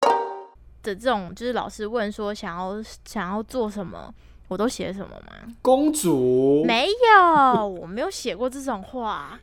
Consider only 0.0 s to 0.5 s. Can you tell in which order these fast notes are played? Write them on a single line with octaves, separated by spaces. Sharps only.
C#5 A#4 G4